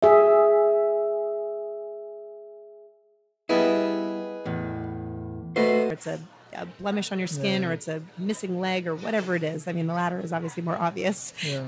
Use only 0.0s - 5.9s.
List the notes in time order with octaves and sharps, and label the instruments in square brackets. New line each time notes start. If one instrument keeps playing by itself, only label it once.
[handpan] G#4 E5
[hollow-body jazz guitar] G3 B3 E4 [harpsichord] G#4 B4 D#5
[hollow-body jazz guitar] E2 A2
[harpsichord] B2 A3 [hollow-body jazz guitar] F#4 B4 C5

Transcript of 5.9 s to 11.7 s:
it's a, a blemish on your skin Yeah. or it's a missing leg or whatever it is, I mean, the latter is obviously more obvious, Yeah.